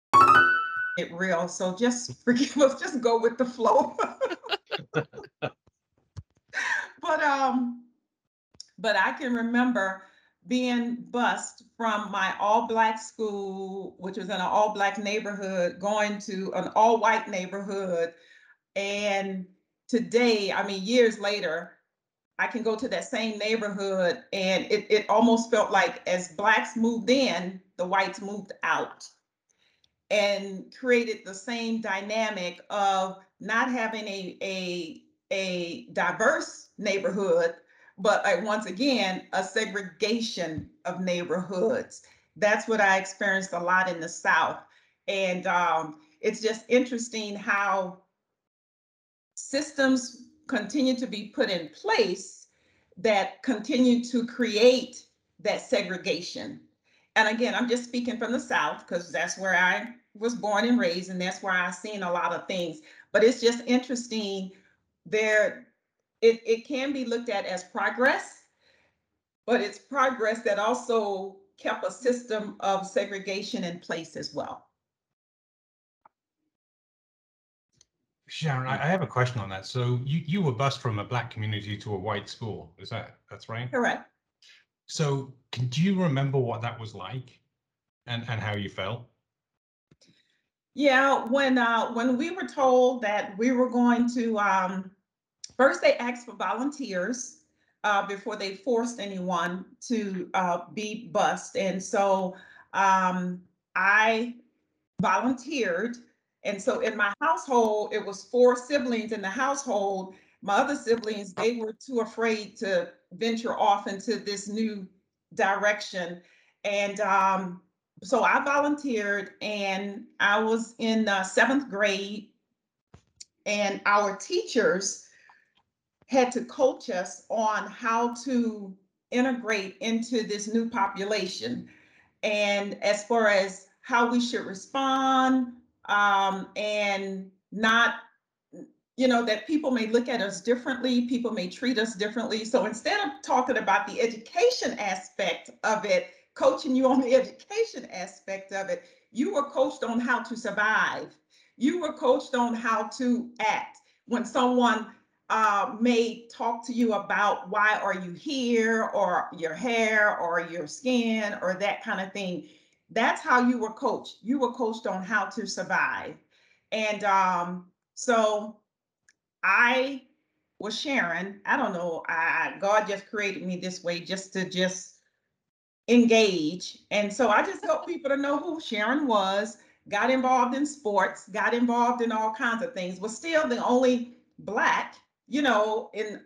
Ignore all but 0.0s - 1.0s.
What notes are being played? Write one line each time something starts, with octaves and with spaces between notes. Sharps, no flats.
C#6
E6
D#6
F#6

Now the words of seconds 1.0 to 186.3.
it real. So just forgive us, just go with the flow. but um but I can remember being bused from my all black school, which was in an all black neighborhood, going to an all white neighborhood. And today, I mean, years later, I can go to that same neighborhood and it, it almost felt like as blacks moved in, the whites moved out and created the same dynamic of not having a, a, a diverse neighborhood, but like once again, a segregation of neighborhoods. That's what I experienced a lot in the South. And um, it's just interesting how systems continue to be put in place that continue to create that segregation. And again, I'm just speaking from the South because that's where I was born and raised, and that's where I've seen a lot of things. But it's just interesting. There, it, it can be looked at as progress, but it's progress that also kept a system of segregation in place as well. Sharon, I, I have a question on that. So you, you were bused from a black community to a white school. Is that that's right? Correct. So can, do you remember what that was like and, and how you felt? Yeah, when uh, when we were told that we were going to um, first they asked for volunteers uh, before they forced anyone to uh, be bused, and so um, I volunteered. And so in my household, it was four siblings in the household. My other siblings, they were too afraid to venture off into this new direction. And um, so I volunteered and I was in uh, seventh grade, and our teachers had to coach us on how to integrate into this new population. And as far as how we should respond um, and not you know that people may look at us differently people may treat us differently. So instead of talking about the education aspect of it coaching you on the education aspect of it you were coached on how to survive. You were coached on how to act. When someone uh, may talk to you about why are you here or your hair or your skin or that kind of thing that's how you were coached you were coached on how to survive and um, so I was Sharon. I don't know. I God just created me this way just to just engage. And so I just help people to know who Sharon was, got involved in sports, got involved in all kinds of things, was still the only black, you know, in